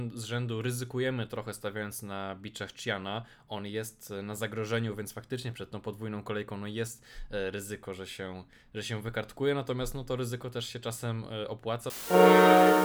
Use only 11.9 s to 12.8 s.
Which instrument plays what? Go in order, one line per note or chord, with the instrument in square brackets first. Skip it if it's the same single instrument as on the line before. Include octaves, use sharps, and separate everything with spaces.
[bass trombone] F#3 [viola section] D#4 A4 A#4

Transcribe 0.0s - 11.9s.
z rzędu ryzykujemy trochę stawiając na biczach Chiana. On jest na zagrożeniu, więc faktycznie przed tą podwójną kolejką no jest e, ryzyko, że się, że się wykartkuje, natomiast no to ryzyko też się czasem e, opłaca.